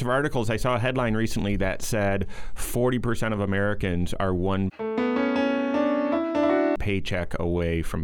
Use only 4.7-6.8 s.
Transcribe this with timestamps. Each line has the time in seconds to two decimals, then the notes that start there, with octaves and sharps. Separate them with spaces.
4.79 A3
4.98 B3
5.16 C#4
5.36 C#4
5.74 D4
6.12 E4
6.35 D4
6.43 E4
6.49 F#4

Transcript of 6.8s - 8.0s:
paycheck away from